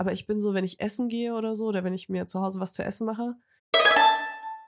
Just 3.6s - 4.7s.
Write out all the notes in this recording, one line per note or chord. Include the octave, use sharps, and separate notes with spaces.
E5
D#5
G#5
E5
A5